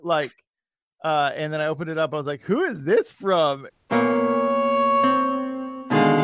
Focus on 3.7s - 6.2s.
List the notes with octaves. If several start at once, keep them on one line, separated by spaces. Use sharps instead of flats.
A#2 A#3 B3 C#5
C4
B2 D3 D#3 G#3 F5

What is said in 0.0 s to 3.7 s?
Like uh and then I opened it up. I was like, who is this from?